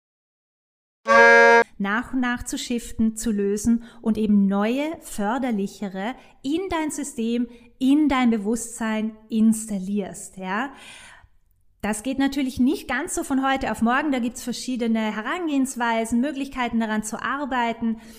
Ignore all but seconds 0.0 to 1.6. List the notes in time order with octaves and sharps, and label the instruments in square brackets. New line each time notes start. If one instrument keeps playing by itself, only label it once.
[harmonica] A#3 [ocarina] C#5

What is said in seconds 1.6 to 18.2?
nach und nach zu shiften, zu lösen und eben neue, förderlichere in dein System, in dein Bewusstsein installierst, ja. Das geht natürlich nicht ganz so von heute auf morgen. Da gibt's verschiedene Herangehensweisen, Möglichkeiten daran zu arbeiten.